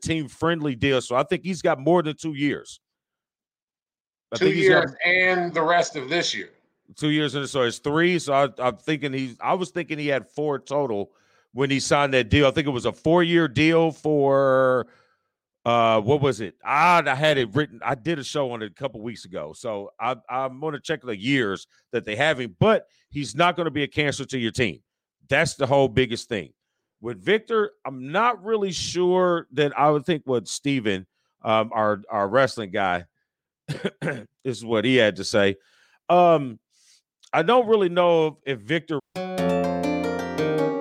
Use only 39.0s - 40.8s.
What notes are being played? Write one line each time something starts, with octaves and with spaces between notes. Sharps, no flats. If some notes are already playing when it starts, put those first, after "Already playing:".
F#3
F2
A5
C5
D4
A#4
G4
D#3
C#4